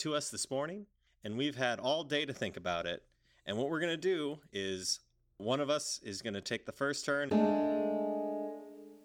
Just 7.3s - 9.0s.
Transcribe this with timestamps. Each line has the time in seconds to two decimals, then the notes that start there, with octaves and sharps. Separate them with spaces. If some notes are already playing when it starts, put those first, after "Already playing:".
7.31 G#3 A3 D4